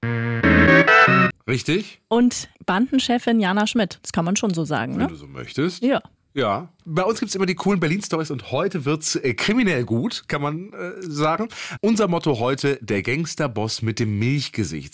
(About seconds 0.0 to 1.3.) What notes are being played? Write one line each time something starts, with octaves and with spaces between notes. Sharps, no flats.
A#2
E2 G#3 A3 C4 C#4 D#4
E3 C#4 D#4 G4 C#5
A4 B4 E5 F#5 G5 E6
C3 F#3 D#5 E6